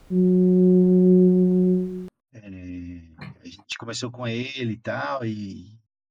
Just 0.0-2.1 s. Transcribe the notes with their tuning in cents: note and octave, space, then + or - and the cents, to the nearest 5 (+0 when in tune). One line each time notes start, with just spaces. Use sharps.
F#3 -25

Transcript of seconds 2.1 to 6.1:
É, a gente começou com ele e tal, e,